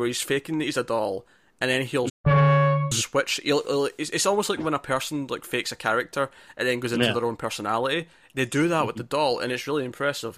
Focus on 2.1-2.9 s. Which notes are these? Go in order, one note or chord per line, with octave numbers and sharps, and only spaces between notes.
D3 C#5